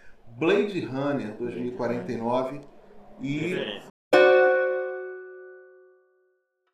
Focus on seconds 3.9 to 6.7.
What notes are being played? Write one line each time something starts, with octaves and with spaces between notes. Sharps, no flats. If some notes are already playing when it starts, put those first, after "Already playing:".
F#4 C5 D5